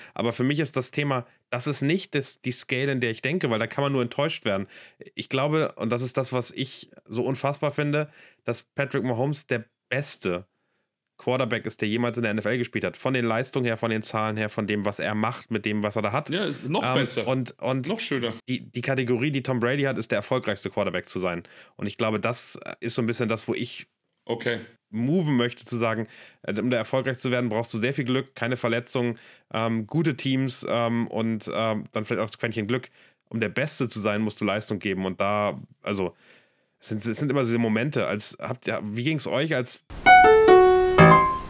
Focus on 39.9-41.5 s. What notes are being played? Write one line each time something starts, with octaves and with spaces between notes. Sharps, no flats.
F#5
A4
F#4
A1
C6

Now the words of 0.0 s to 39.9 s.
Aber für mich ist das Thema, das ist nicht das, die Scale, in der ich denke, weil da kann man nur enttäuscht werden. Ich glaube, und das ist das, was ich so unfassbar finde, dass Patrick Mahomes der beste Quarterback ist, der jemals in der NFL gespielt hat. Von den Leistungen her, von den Zahlen her, von dem, was er macht, mit dem, was er da hat. Ja, ist noch ähm, besser. Und, und noch schöner. Die, die Kategorie, die Tom Brady hat, ist der erfolgreichste Quarterback zu sein. Und ich glaube, das ist so ein bisschen das, wo ich okay. moven möchte, zu sagen, äh, um da erfolgreich zu werden, brauchst du sehr viel Glück, keine Verletzungen, ähm, gute Teams ähm, und ähm, dann vielleicht auch das Quäntchen Glück. Um der Beste zu sein, musst du Leistung geben. Und da, also es sind, es sind immer diese Momente, als habt ihr, wie ging es euch, als